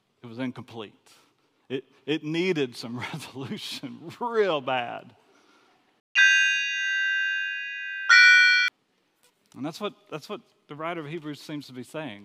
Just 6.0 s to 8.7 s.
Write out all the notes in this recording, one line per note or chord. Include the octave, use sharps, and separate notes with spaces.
G6 G#6 B6 D#7 F7
F6 F#6 A#6 B6 D7